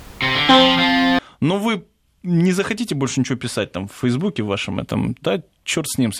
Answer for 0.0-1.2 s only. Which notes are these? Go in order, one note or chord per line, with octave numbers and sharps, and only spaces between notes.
C3
D3
F3 C4
F3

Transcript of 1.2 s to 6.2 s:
Но вы не захотите больше ничего писать там в Фейсбуке вашем этом, да, черт с ним, с